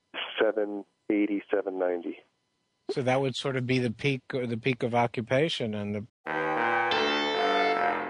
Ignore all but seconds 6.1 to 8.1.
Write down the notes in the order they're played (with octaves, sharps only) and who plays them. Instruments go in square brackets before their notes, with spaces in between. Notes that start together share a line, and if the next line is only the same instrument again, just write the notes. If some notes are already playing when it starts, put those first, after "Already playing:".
[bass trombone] D#2 [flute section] B4 G5
[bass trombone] A#2
[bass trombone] D2 [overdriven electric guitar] A4
[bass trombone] G1 [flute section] F#4 F5 E6
[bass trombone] F1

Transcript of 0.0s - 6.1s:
780, 790. So that would sort of be the peak, or the peak of occupation and the,